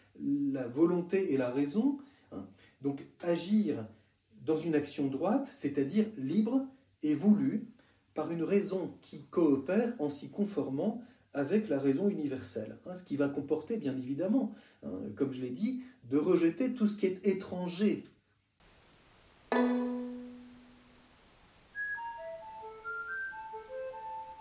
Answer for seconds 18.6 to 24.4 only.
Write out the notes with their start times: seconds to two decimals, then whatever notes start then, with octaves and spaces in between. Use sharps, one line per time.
19.52 B3 B4
21.75 G#6
21.96 A#5
22.18 E5
22.41 A5
22.62 A4
22.84 F6
23.08 G6
23.32 A5
23.53 A4
23.69 C5
23.93 A5